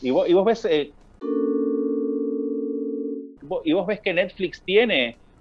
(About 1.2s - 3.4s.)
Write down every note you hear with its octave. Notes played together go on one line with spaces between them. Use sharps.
A#3 C#4 D4 F#4 A4 A#4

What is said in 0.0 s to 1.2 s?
Y vos, y vos ves, eh,